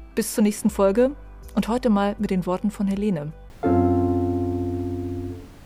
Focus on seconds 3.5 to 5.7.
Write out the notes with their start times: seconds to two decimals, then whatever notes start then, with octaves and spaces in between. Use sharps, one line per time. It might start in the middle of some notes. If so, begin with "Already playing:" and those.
3.63 F#2 C4 C#4 F4 A4 F5